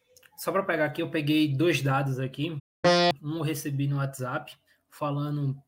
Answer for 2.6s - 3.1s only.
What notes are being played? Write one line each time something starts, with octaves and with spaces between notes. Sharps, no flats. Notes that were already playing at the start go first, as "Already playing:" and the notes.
F3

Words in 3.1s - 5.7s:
Um eu recebi no WhatsApp, falando.